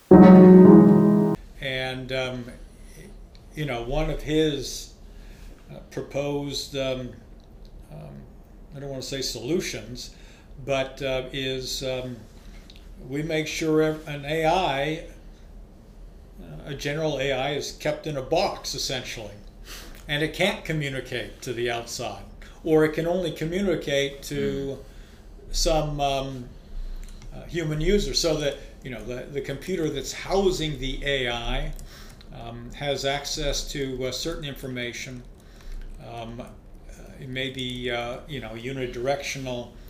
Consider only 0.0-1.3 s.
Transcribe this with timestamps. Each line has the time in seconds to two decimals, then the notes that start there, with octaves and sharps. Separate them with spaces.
0.11 E3 F#3 G#3 D#4
0.65 E3 G#3